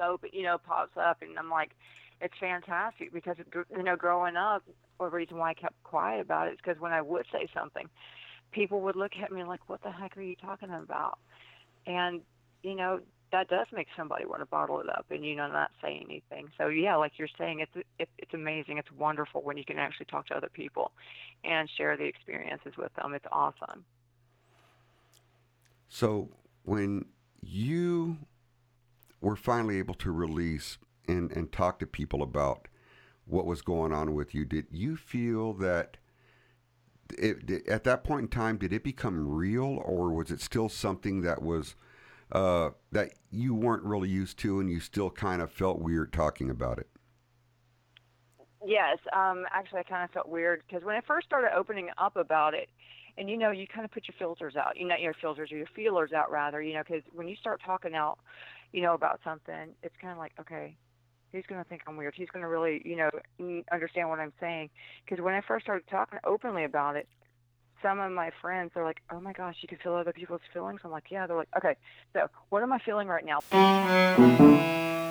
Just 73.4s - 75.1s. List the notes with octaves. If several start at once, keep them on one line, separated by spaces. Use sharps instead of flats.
G3
F#3
B2 E3
D3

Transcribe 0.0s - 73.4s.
open, you know, pops up, and I'm like, it's fantastic because you know growing up the reason why I kept quiet about it is because when I would say something, people would look at me like, "What the heck are you talking about?" And you know that does make somebody want to bottle it up and you know not say anything. So yeah, like you're saying, it's it, it's amazing. It's wonderful when you can actually talk to other people and share the experiences with them. It's awesome. So when you were finally able to release and, and talk to people about what was going on with you, did you feel that it, at that point in time, did it become real, or was it still something that was uh, that you weren't really used to, and you still kind of felt weird talking about it? Yes, um, actually, I kind of felt weird because when I first started opening up about it, and you know, you kind of put your filters out, you know, your filters or your feelers out rather, you know, because when you start talking out, you know, about something, it's kind of like, okay, he's going to think I'm weird. He's going to really, you know, understand what I'm saying. Because when I first started talking openly about it, some of my friends are like, "Oh my gosh, you can feel other people's feelings." I'm like, "Yeah." They're like, "Okay, so what am I feeling right now?